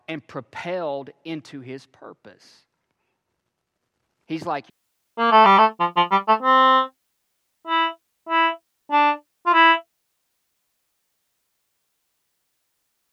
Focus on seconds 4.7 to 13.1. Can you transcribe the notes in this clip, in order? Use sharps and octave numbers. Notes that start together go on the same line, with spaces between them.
A#3
A3
G3
A3
F3
F3
G3
A3
C4
E4
E4
D4
F4
E4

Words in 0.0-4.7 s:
and propelled into his purpose. He's like,